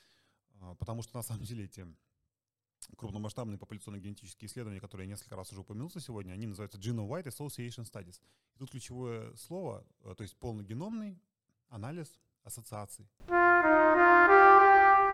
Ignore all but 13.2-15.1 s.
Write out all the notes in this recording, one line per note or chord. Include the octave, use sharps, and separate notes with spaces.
F4
D#4
F4
G4
G4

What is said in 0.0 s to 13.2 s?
А, потому что на самом деле эти крупномасштабные популяционно-генетические исследования, которые я несколько раз уже упомянулся сегодня, они называются Genome-Wide Association Studies. И тут ключевое слово, э, то есть полногеномный анализ ассоциаций.